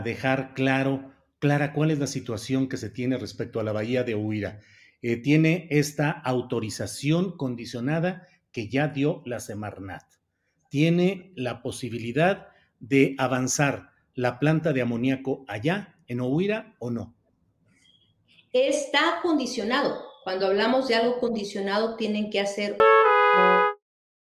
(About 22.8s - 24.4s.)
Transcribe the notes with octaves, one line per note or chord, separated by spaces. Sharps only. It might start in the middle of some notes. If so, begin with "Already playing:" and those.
Already playing: A4 C#5
G#4 B4
F#3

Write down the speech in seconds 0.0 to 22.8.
dejar claro, clara, cuál es la situación que se tiene respecto a la bahía de Huira. Eh, tiene esta autorización condicionada que ya dio la Semarnat. Tiene la posibilidad de avanzar la planta de amoníaco allá, en Ohuira, o no. Está condicionado. Cuando hablamos de algo condicionado, tienen que hacer